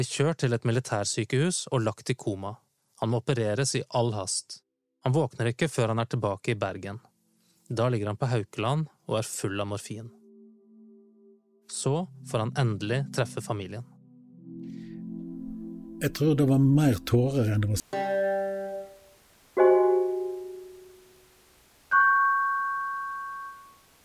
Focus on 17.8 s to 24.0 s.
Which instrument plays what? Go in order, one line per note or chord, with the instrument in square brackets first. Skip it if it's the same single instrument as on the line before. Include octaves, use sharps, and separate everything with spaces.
[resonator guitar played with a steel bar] G3
[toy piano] F#4 G4 C5 D#5 G#5 C6
[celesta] C#6 F#6 G6